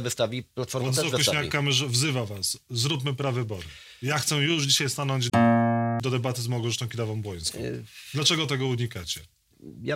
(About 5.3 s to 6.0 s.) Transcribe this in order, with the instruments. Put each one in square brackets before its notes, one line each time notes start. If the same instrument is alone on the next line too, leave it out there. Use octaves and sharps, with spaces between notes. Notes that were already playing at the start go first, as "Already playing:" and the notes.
[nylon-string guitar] A#2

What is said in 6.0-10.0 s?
do debaty z Małgorzatą Kidawą-Błońską. Dlaczego tego unikacie? Ja